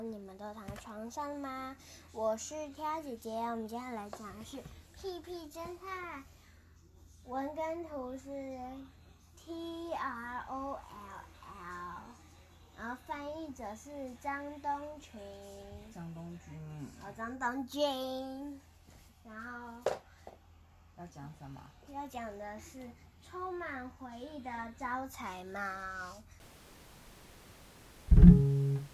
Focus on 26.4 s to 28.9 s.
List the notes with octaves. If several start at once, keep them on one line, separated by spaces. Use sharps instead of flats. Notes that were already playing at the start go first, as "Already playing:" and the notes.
C3
C#3
F3
C#3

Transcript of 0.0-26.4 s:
你们都躺在床上吗？我是挑姐姐，我们接下来讲的是《屁屁侦探》，文跟图是 T R O L L，然后翻译者是张东群。张东君。哦，张东君。然后要讲什么？要讲的是充满回忆的招财猫。